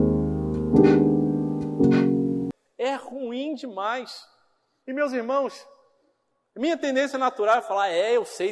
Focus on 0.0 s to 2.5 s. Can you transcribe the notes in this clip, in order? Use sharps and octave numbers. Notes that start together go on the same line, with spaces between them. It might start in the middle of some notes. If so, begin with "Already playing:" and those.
Already playing: D#2 D#3 G#3 C4
D#3 G#3 B3 D4 G4
C#3 F#3 A#3